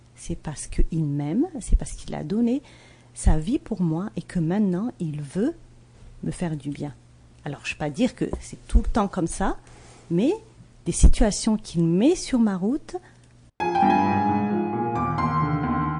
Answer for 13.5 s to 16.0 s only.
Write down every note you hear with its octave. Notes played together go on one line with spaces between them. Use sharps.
F3 G#5
G5
G2
G#5
G#2
G#2
F3
A#2
D#2 D6
D#2 C6
D3
D#2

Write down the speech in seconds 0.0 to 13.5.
C'est parce qu'il m'aime. C'est parce qu'il a donné sa vie pour moi et que maintenant il veut me faire du bien. Alors je ne pas dire que c'est tout le temps comme ça, mais des situations qu'il met sur ma route